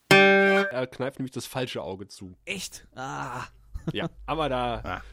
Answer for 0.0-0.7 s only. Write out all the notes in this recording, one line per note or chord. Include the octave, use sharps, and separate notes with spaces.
G3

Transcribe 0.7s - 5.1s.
Er kneift nämlich das falsche Auge zu. Echt? Ah. Ja, aber da Ah.